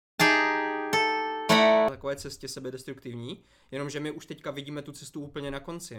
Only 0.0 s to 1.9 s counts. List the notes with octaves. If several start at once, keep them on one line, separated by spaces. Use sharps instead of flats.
D#4 G4 G#4 A5
A4
A3 E4 D5 F#5 A#5 B5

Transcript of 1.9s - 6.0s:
takové cestě sebedestruktivní, jenomže my už teďka vidíme tu cestu úplně na konci.